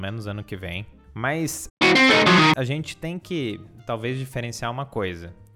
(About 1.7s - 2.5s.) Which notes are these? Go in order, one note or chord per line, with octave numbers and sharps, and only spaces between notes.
E3 F#4
C4
A3 D#4
F3 F#3
D#3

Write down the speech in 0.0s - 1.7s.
menos ano que vem. Mas